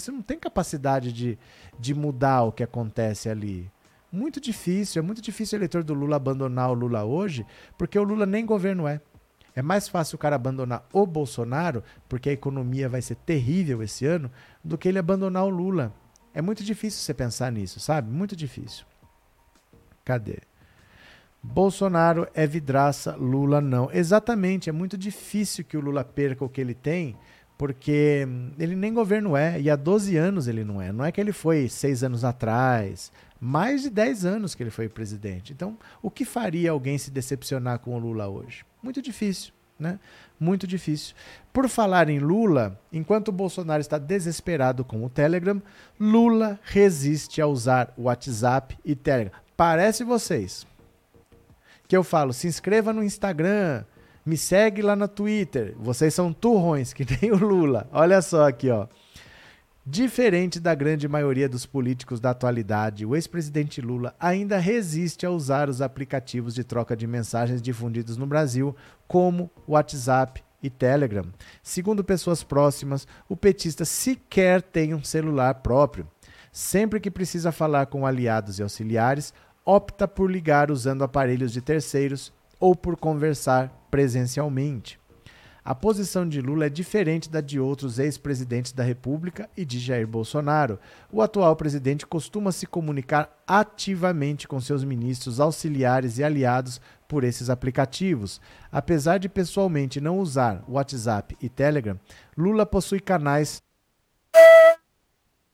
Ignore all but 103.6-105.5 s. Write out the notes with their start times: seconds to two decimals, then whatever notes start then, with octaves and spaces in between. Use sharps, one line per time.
104.35 E5